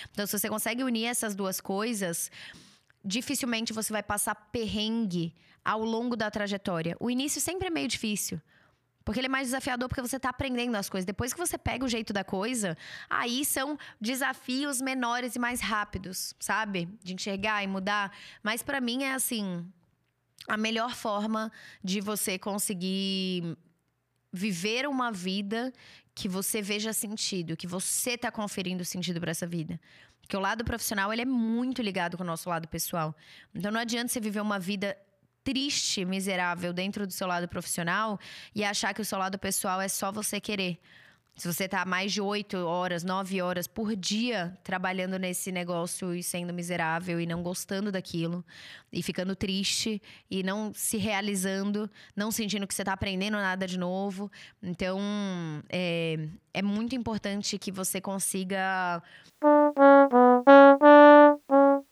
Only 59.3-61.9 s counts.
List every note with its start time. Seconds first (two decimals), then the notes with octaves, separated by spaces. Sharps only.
59.44 D4
59.79 C#4
60.13 B3
60.47 C#4
60.83 D4
61.51 C#4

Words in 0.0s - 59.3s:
Então, se você consegue unir essas duas coisas, dificilmente você vai passar perrengue ao longo da trajetória. O início sempre é meio difícil. Porque ele é mais desafiador porque você está aprendendo as coisas. Depois que você pega o jeito da coisa, aí são desafios menores e mais rápidos, sabe? De enxergar e mudar. Mas para mim é assim, a melhor forma de você conseguir viver uma vida que você veja sentido, que você está conferindo sentido para essa vida. Porque o lado profissional ele é muito ligado com o nosso lado pessoal. Então não adianta você viver uma vida triste, miserável dentro do seu lado profissional e achar que o seu lado pessoal é só você querer. Se você tá mais de oito horas, nove horas por dia trabalhando nesse negócio e sendo miserável e não gostando daquilo, e ficando triste e não se realizando, não sentindo que você tá aprendendo nada de novo. Então, é, é muito importante que você consiga